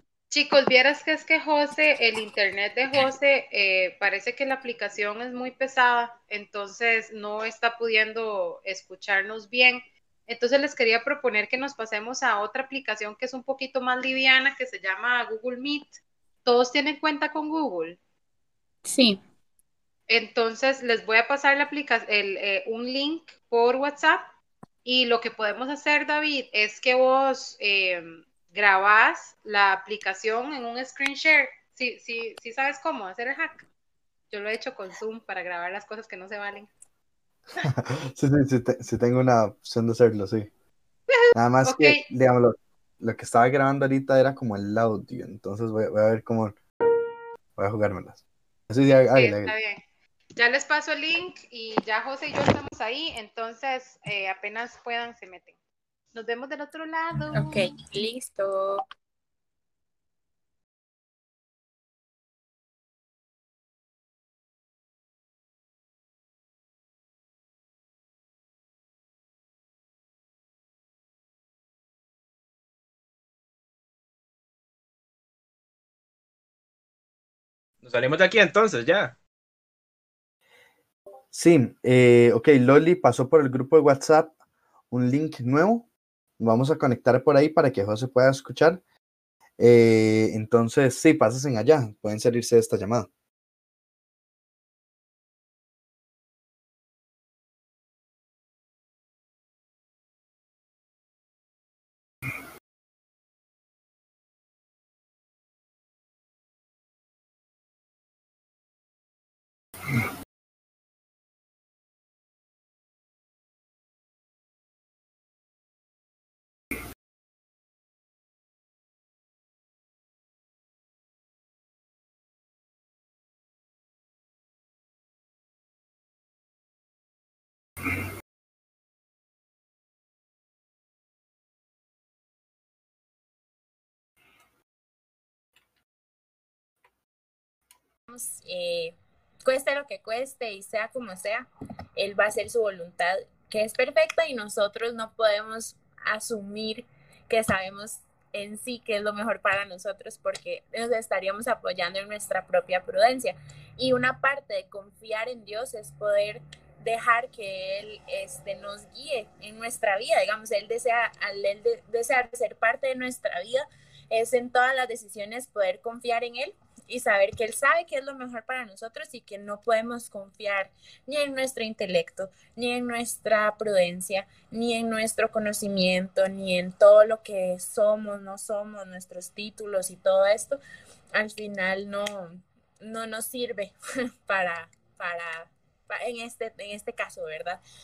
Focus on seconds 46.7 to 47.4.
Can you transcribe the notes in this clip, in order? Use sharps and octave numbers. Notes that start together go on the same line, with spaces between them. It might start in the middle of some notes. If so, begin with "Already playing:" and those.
A#4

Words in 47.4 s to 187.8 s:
voy a jugármelas. Sí, está bien. Ya les paso el link y ya José y yo estamos ahí, entonces eh, apenas puedan se meten. Nos vemos del otro lado. Ok, listo. Nos salimos de aquí entonces, ya. Sí, eh, ok, Loli pasó por el grupo de WhatsApp un link nuevo. Vamos a conectar por ahí para que José pueda escuchar. Eh, entonces, sí, pasen allá. Pueden salirse de esta llamada. Eh, cueste lo que cueste y sea como sea, Él va a hacer su voluntad, que es perfecta y nosotros no podemos asumir que sabemos en sí qué es lo mejor para nosotros porque nos estaríamos apoyando en nuestra propia prudencia. Y una parte de confiar en Dios es poder dejar que Él este, nos guíe en nuestra vida. Digamos, Él desea, al Él desear ser parte de nuestra vida, es en todas las decisiones poder confiar en Él y saber que Él sabe que es lo mejor para nosotros y que no podemos confiar ni en nuestro intelecto, ni en nuestra prudencia, ni en nuestro conocimiento, ni en todo lo que somos, no somos, nuestros títulos y todo esto, al final no, no nos sirve para, para, en, este, en este caso, ¿verdad?